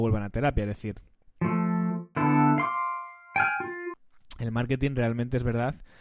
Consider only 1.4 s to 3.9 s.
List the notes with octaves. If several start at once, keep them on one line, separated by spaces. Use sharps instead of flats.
F3 A3
D3 B3 E4 A4
F5 C6 D6
G5 G#5 F6
F4